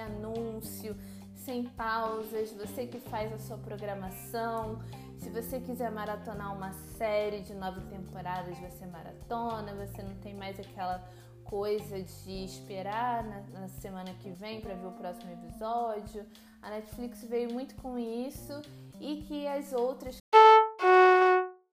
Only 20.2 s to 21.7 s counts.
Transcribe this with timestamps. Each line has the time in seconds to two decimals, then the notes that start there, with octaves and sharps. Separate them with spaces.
20.34 A4
20.83 F#4